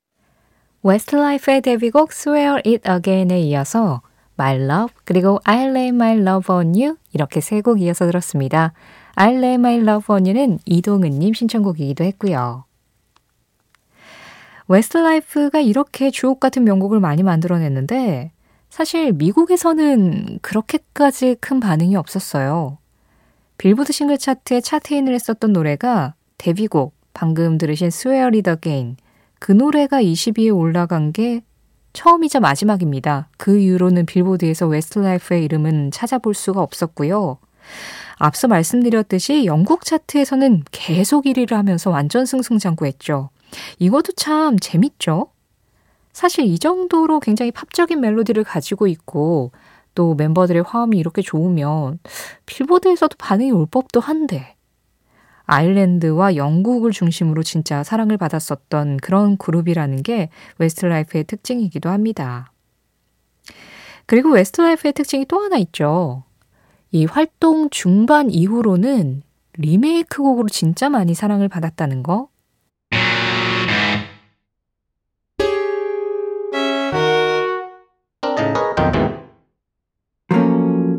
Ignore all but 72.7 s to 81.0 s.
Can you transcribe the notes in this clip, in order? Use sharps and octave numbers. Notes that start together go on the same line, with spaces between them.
A#2 F#3
G#2 E3
G4 G#4 C#5
C#4 E5
D#3 F#4 A#4
C4 D4 A#4
A2 C#3 D#4 D#5 A5
G#4 A#4 B4 C#5 D#5
B1 F2 D#3 D#4 F4 G5
D#2 G#2 B2 D#3 E3 C4
F3 F#3 A3 A#3 C#4